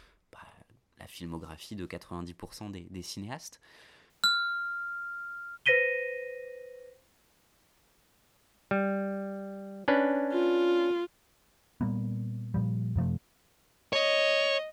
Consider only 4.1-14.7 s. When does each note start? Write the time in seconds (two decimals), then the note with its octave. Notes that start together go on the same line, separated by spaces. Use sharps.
4.24 F6
5.66 B4 C5 A#6 B6 D#7 G7
8.71 G3
9.88 C#4 D4 B4
10.32 F4
11.81 A#2 G3 A#3 B3
12.54 A#2 F3 G3
12.96 F#2 C3 F3 A3
13.93 C#5 D#5